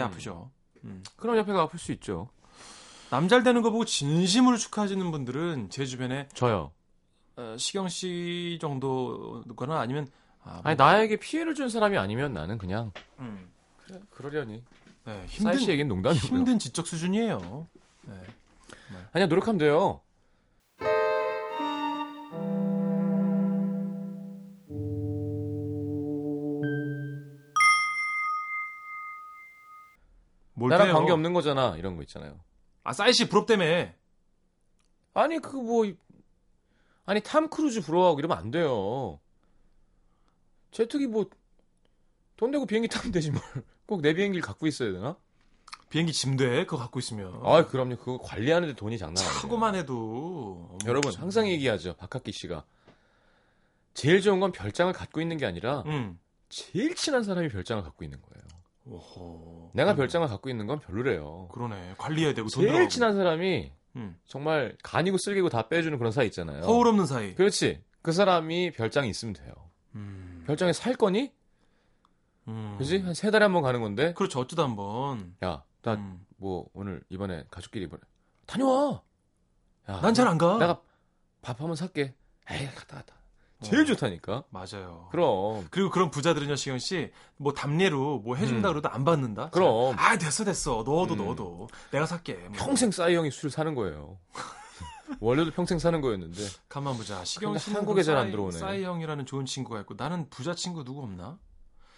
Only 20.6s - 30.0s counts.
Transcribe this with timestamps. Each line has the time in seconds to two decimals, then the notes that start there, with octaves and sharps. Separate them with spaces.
20.81 A4 C5 D#5
21.52 D4 A#5
22.31 E3 G3
24.69 F2 G#2 D3
26.62 C#3 G6
27.56 D#6 C7